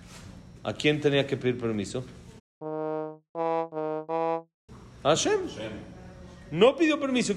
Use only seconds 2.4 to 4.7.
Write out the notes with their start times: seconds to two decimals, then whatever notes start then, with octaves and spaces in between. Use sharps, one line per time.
2.62 D#3
3.35 E3
3.73 D#3
4.09 E3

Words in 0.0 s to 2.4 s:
¿A quién tenía que pedir permiso?